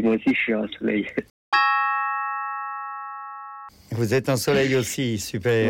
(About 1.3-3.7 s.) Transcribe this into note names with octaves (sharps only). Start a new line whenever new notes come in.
G#5 C#6 E6 G#6 A#6 E7